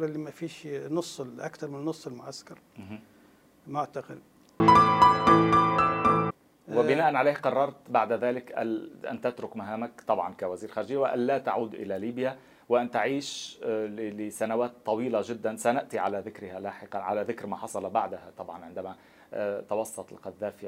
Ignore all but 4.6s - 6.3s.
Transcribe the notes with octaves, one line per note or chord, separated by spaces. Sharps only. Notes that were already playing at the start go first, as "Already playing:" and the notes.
Already playing: A2 E3
B5
D6
B5
A2 E3 D6
D6
E6
A2 E3 D6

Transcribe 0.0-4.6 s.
اللي ما فيش نص أكثر من نص المعسكر. معتقل